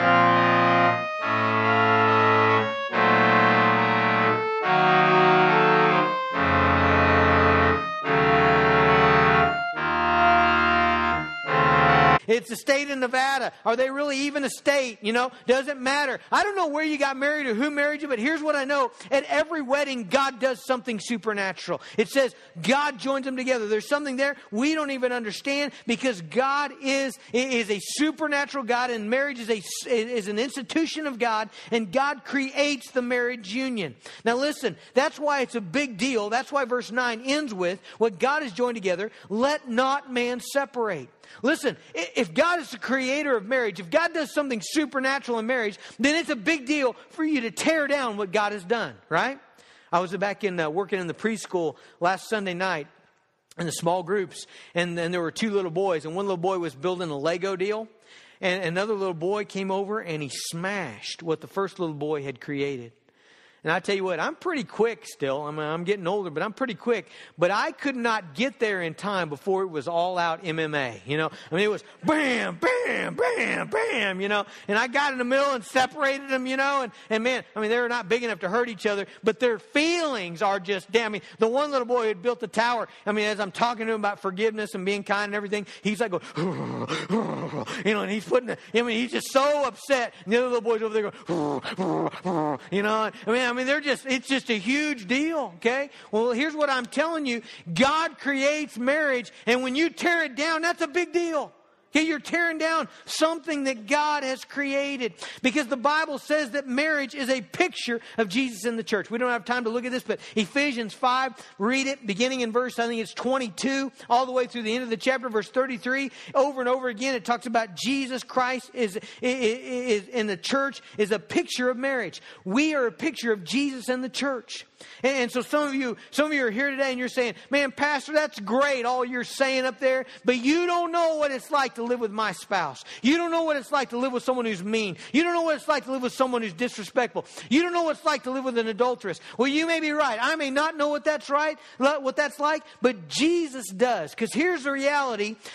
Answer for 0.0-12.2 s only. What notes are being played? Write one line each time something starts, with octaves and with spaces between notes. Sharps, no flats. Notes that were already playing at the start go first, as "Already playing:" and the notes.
Already playing: A#2 F3 C4 F4 F5
D#5
A2 A3 C#4
F5
D#5
C#5
A#2 F#3 A3 D#4 C5
A#4
A4
D#3 F#3 A#3 D#4 F#4
F#4
A4
C5
F2 C#3 A3 D#4
D#5
D#5
D#2 C#3 F#3 A3 D#4 F5
F#5
F5
D#2 D#3 A#3 F4
F5
F5
D#2 C#3 A3 C4 F4
F#5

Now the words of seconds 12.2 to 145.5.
It's a state in Nevada. Are they really even a state? You know, doesn't matter. I don't know where you got married or who married you, but here's what I know. At every wedding, God does something supernatural. It says God joins them together. There's something there we don't even understand because God is, is a supernatural God and marriage is, a, is an institution of God and God creates the marriage union. Now listen, that's why it's a big deal. That's why verse 9 ends with what God has joined together let not man separate. Listen, if God is the creator of marriage, if God does something supernatural in marriage, then it's a big deal for you to tear down what God has done, right? I was back in uh, working in the preschool last Sunday night in the small groups, and, and there were two little boys, and one little boy was building a Lego deal, and another little boy came over and he smashed what the first little boy had created. And I tell you what, I'm pretty quick still. I mean, I'm getting older, but I'm pretty quick. But I could not get there in time before it was all out MMA. You know, I mean, it was bam, bam, bam, bam, you know, and I got in the middle and separated them, you know, and, and man, I mean, they were not big enough to hurt each other, but their feelings are just damn. I mean, the one little boy who had built the tower, I mean, as I'm talking to him about forgiveness and being kind and everything, he's like, going, you know, and he's putting, the, I mean, he's just so upset. And the other little boy's over there going, you know, I mean, I mean, they're just, it's just a huge deal, okay? Well, here's what I'm telling you God creates marriage, and when you tear it down, that's a big deal. Okay, you're tearing down something that God has created. Because the Bible says that marriage is a picture of Jesus in the church. We don't have time to look at this, but Ephesians 5, read it, beginning in verse, I think it's 22, all the way through the end of the chapter, verse 33. Over and over again, it talks about Jesus Christ is, is, is in the church is a picture of marriage. We are a picture of Jesus in the church. And so some of you, some of you are here today and you're saying, man, pastor, that's great, all you're saying up there, but you don't know what it's like to live with my spouse. You don't know what it's like to live with someone who's mean. You don't know what it's like to live with someone who's disrespectful. You don't know what it's like to live with an adulteress. Well, you may be right. I may not know what that's right, what that's like, but Jesus does. Because here's the reality.